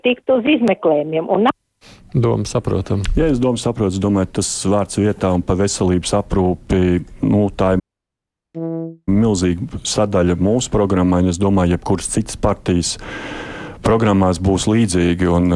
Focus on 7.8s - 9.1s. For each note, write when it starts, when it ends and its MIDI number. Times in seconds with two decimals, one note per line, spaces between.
8.56 8.89 52